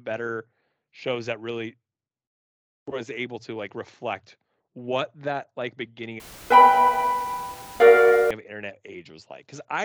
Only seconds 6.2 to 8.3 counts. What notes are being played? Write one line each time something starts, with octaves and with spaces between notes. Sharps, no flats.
B4 E5 G5 B5
F#4 A#4 D5 F5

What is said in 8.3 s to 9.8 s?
of internet age was like because i